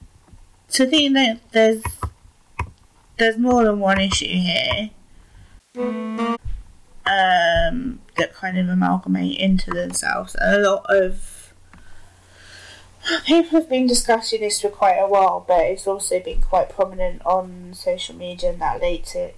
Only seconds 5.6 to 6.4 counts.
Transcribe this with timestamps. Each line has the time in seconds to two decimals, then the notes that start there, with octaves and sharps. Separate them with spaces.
5.77 A3 B3
6.18 A#3